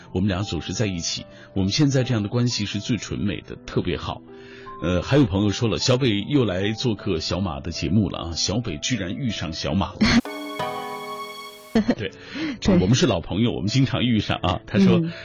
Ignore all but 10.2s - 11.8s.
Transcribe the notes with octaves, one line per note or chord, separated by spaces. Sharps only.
G#3 D4 C#6
B3 D#5 G5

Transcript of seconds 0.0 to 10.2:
我们俩总是在一起。我们现在这样的关系是最纯美的，特别好。呃，还有朋友说了，小北又来做客小马的节目了啊！小北居然遇上小马了，